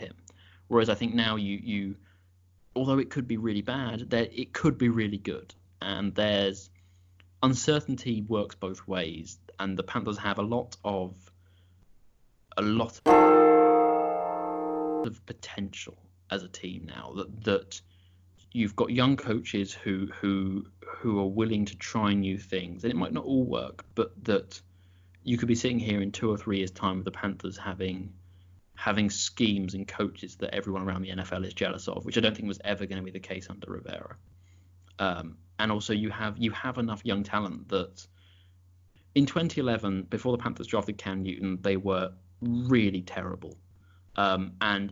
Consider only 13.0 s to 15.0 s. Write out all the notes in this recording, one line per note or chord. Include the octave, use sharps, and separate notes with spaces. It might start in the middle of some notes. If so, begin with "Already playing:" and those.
D#3 F3 G#4 A4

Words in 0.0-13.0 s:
him. Whereas I think now you you although it could be really bad, there it could be really good. And there's uncertainty works both ways, and the Panthers have a lot of a lot